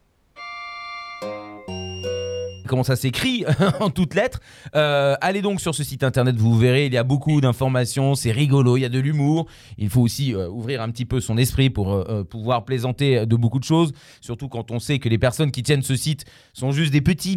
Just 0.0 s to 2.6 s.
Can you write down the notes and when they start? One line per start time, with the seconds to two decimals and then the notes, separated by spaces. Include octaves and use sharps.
0.37 F5 D6
1.22 G#2 G#3 D#4 C5
1.68 F#2 G5 F7
2.03 B4 C#5 D#5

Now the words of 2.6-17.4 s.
comment ça s'écrit en toutes lettres. Euh, allez donc sur ce site internet, vous verrez, il y a beaucoup d'informations, c'est rigolo, il y a de l'humour. Il faut aussi euh, ouvrir un petit peu son esprit pour euh, pouvoir plaisanter de beaucoup de choses, surtout quand on sait que les personnes qui tiennent ce site sont juste des petits